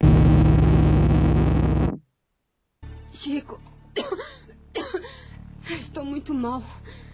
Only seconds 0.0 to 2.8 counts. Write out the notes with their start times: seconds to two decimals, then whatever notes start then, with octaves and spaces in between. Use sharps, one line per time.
0.03 F#1 C2 A#2 D#3